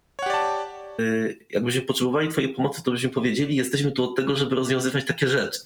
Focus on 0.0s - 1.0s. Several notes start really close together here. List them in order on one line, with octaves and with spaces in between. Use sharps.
C#5 F#5 G4 D5 A5